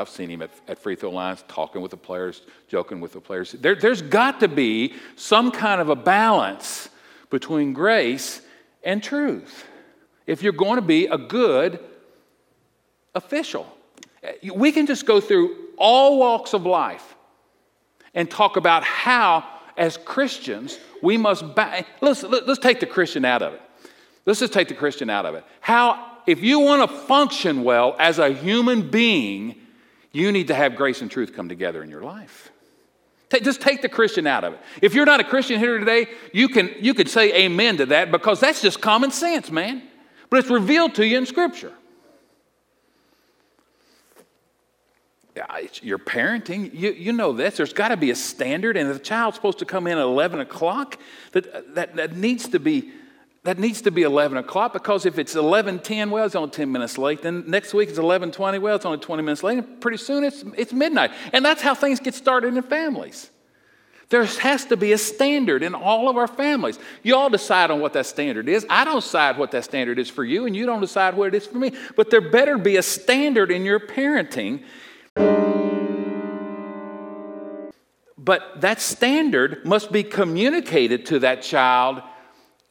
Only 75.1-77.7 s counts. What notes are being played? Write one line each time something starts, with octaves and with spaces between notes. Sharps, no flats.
G3 G#3 D4 D#4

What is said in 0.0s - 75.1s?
I've seen him at, at free throw lines talking with the players, joking with the players. There, there's got to be some kind of a balance between grace and truth if you're going to be a good official. We can just go through all walks of life and talk about how, as Christians, we must. Ba- let's, let's take the Christian out of it. Let's just take the Christian out of it. How, if you want to function well as a human being, you need to have grace and truth come together in your life. Take, just take the Christian out of it. If you're not a Christian here today, you can you could say amen to that because that's just common sense, man. But it's revealed to you in Scripture. You're parenting. You, you know this. There's got to be a standard, and if the child's supposed to come in at 11 o'clock, that, that, that needs to be that needs to be 11 o'clock because if it's 11.10 well it's only 10 minutes late. Then next week it's 11.20 well it's only 20 minutes late. And pretty soon it's, it's midnight. And that's how things get started in families. There has to be a standard in all of our families. You all decide on what that standard is. I don't decide what that standard is for you and you don't decide what it is for me. But there better be a standard in your parenting.